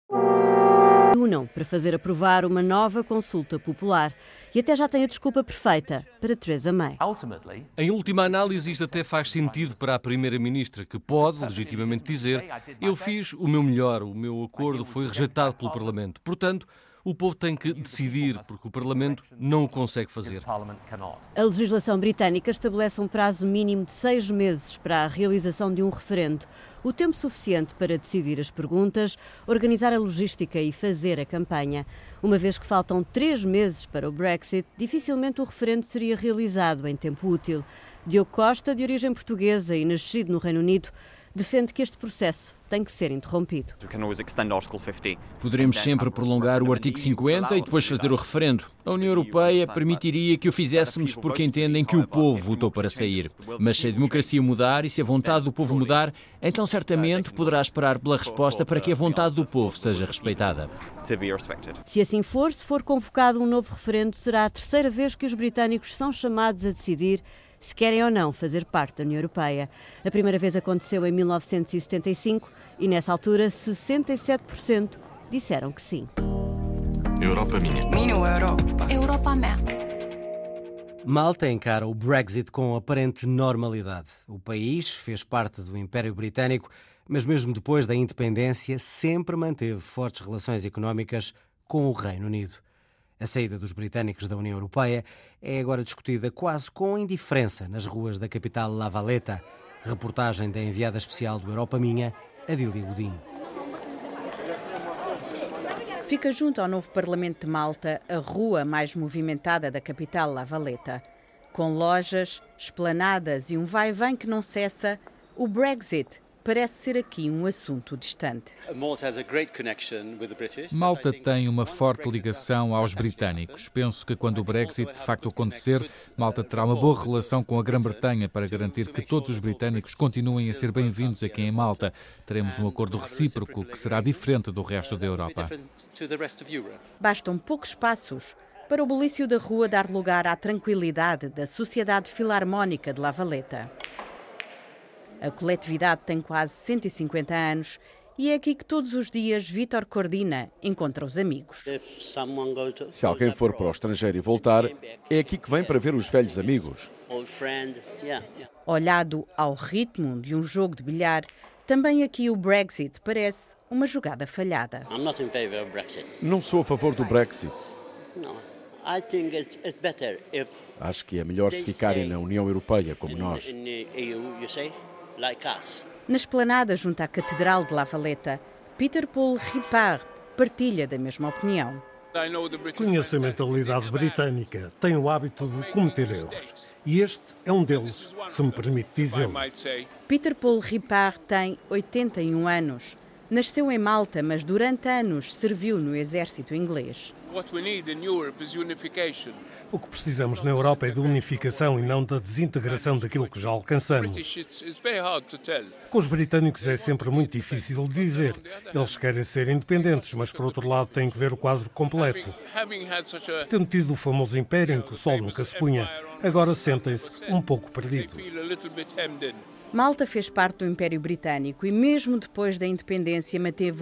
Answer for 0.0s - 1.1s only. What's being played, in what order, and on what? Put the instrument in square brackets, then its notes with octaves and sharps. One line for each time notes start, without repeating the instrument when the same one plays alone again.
[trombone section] B2 F#3 A#3 G4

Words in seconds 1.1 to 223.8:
unam para fazer aprovar uma nova consulta popular. E até já tem a desculpa perfeita para Theresa May. Em última análise, isto até faz sentido para a primeira-ministra, que pode legitimamente dizer: Eu fiz o meu melhor, o meu acordo foi rejeitado pelo Parlamento. Portanto, o povo tem que decidir, porque o Parlamento não o consegue fazer. A legislação britânica estabelece um prazo mínimo de seis meses para a realização de um referendo, o tempo suficiente para decidir as perguntas, organizar a logística e fazer a campanha. Uma vez que faltam três meses para o Brexit, dificilmente o referendo seria realizado em tempo útil. Diogo Costa, de origem portuguesa e nascido no Reino Unido, defende que este processo tem que ser interrompido. Poderemos sempre prolongar o artigo 50 e depois fazer o referendo. A União Europeia permitiria que o fizéssemos porque entendem que o povo votou para sair. Mas se a democracia mudar e se a vontade do povo mudar, então certamente poderá esperar pela resposta para que a vontade do povo seja respeitada. Se assim for, se for convocado um novo referendo, será a terceira vez que os britânicos são chamados a decidir se querem ou não fazer parte da União Europeia. A primeira vez aconteceu em 1975 e, nessa altura, 67% disseram que sim. Europa minha. Minha Europa. Europa minha. Malta encara o Brexit com aparente normalidade. O país fez parte do Império Britânico, mas mesmo depois da independência sempre manteve fortes relações económicas com o Reino Unido. A saída dos britânicos da União Europeia é agora discutida quase com indiferença nas ruas da capital La Valeta. Reportagem da enviada especial do Europa Minha, Adília Godinho. Fica junto ao novo Parlamento de Malta a rua mais movimentada da capital La Valeta. Com lojas, esplanadas e um vai-vem que não cessa, o Brexit parece ser aqui um assunto distante. Malta tem uma forte ligação aos britânicos. Penso que quando o Brexit de facto acontecer, Malta terá uma boa relação com a Grã-Bretanha para garantir que todos os britânicos continuem a ser bem-vindos aqui em Malta. Teremos um acordo recíproco que será diferente do resto da Europa. Bastam poucos passos para o bulício da rua dar lugar à tranquilidade da Sociedade Filarmónica de La Valeta. A coletividade tem quase 150 anos e é aqui que todos os dias Vítor Cordina encontra os amigos. Se alguém for para o estrangeiro e voltar, é aqui que vem para ver os velhos amigos. Olhado ao ritmo de um jogo de bilhar, também aqui o Brexit parece uma jogada falhada. Não sou a favor do Brexit. Acho que é melhor se ficarem na União Europeia como nós. Na esplanada junto à Catedral de La Valeta, Peter Paul Ripard partilha da mesma opinião. Conheço a mentalidade britânica, tem o hábito de cometer erros. E este é um deles, se me permite dizê-lo. Peter Paul Ripard tem 81 anos. Nasceu em Malta, mas durante anos serviu no exército inglês. O que precisamos na Europa é de unificação e não da desintegração daquilo que já alcançamos. Com os britânicos é sempre muito difícil de dizer. Eles querem ser independentes, mas por outro lado têm que ver o quadro completo. Tendo tido o famoso império em que o sol nunca se punha, agora sentem-se um pouco perdidos. Malta fez parte do Império Britânico e, mesmo depois da independência, manteve